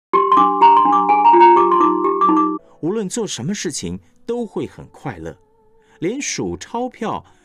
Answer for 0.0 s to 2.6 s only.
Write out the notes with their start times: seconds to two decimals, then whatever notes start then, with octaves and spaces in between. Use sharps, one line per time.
0.13 G4 C6
0.32 C6
0.37 D4 D6
0.61 G4 A#5
0.77 C6
0.85 D4
0.92 D6
1.09 G#4 G#5
1.25 A#5
1.33 F4
1.40 A#5
1.56 G4 D6
1.71 C6
1.80 D#4 D6
2.04 G4
2.21 D6
2.29 D#4
2.37 D6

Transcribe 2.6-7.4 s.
无论做什么事情都会很快乐，连数钞票